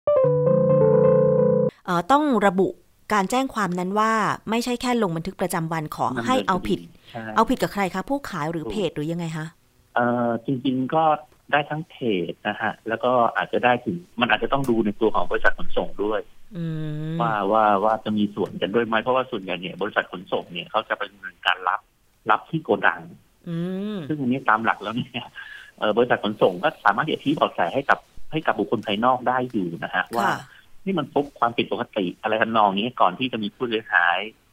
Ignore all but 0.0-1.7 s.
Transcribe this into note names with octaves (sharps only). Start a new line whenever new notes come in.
D5
C5
D3 B4
F3 G#3 C5
D3 C5
A4
F3 G#3 B4
C5
D3
F3 G#3 B4